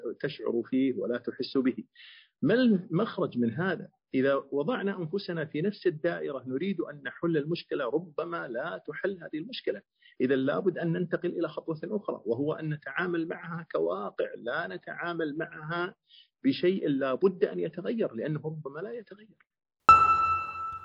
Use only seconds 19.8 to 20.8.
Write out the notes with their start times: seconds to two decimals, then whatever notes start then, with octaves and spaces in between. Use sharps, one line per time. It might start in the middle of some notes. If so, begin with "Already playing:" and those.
19.89 E6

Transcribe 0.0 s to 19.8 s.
تشعر فيه ولا تحس به. ما المخرج من هذا؟ إذا وضعنا أنفسنا في نفس الدائرة نريد أن نحل المشكلة ربما لا تحل هذه المشكلة. إذا لابد أن ننتقل إلى خطوة أخرى وهو أن نتعامل معها كواقع لا نتعامل معها بشيء لا بد أن يتغير لأنه ربما لا يتغير.